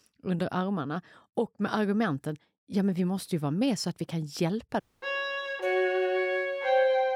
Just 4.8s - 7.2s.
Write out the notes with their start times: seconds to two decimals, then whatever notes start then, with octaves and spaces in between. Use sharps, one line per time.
5.03 C#5
5.62 F#4 C#5
6.62 C5 G5